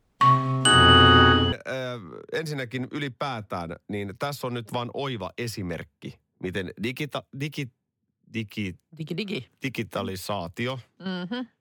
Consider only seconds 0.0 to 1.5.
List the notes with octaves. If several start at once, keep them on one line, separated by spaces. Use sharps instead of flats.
C3 C#6
F2 B2 D#4 F#4 G#4 F#7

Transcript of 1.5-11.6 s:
äh, ensinnäkin ylipäätään, niin tässä on nyt vain oiva esimerkki, miten digita, digi, digi, Digi, digi. digitalisaatio Mm-hmm.